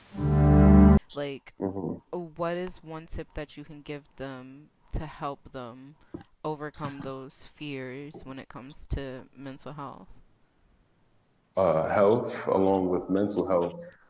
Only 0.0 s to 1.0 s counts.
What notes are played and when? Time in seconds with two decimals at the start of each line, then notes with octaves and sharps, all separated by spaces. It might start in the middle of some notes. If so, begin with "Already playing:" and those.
0.15 D2 D3 G3